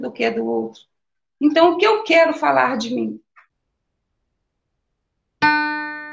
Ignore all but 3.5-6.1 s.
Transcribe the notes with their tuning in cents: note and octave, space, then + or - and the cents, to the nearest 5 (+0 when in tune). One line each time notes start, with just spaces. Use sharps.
D4 +40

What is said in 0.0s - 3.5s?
do que do outro. Então, o que eu quero falar de mim?